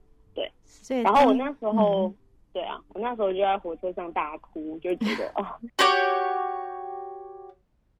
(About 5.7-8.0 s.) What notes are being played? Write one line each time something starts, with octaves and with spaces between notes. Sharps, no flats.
F#4 G4 C#5 D6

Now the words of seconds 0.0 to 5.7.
对，所以然后我那时候，嗯、对啊，我那时候就在火车上大哭，就觉得 哦，